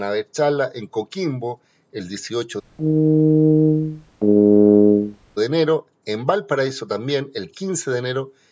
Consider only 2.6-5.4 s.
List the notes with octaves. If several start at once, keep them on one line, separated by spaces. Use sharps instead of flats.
D#3
G#2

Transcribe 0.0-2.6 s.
a haber charlas, en Coquimbo el 18